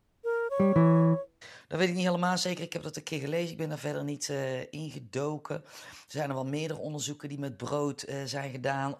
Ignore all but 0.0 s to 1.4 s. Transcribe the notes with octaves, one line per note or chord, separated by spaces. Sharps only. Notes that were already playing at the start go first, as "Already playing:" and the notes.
A#4
C#5
G3
E3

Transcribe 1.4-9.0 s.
dat weet ik niet helemaal zeker. Ik heb dat een keer gelezen. Ik ben daar verder niet uh, ingedoken. Er zijn er wel meerdere onderzoeken die met brood uh, zijn gedaan.